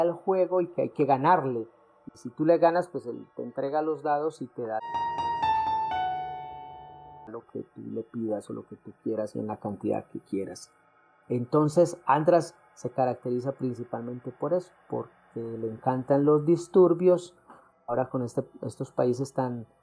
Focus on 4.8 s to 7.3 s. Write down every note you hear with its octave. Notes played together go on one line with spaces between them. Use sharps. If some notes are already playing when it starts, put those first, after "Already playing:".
Already playing: A#5
A#5
A#5
A5
A5
F#5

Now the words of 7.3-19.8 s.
lo que tú le pidas o lo que tú quieras y en la cantidad que quieras. Entonces, Andras se caracteriza principalmente por eso, porque le encantan los disturbios. Ahora con este, estos países tan